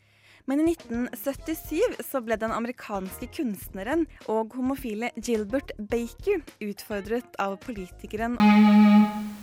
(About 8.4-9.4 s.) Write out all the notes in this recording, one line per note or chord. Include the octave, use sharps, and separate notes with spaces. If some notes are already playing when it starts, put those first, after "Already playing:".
Already playing: G#3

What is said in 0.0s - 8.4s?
Men i 1977 så ble den amerikanske kunstneren og homofile Gilbert Baker utfordret av politikeren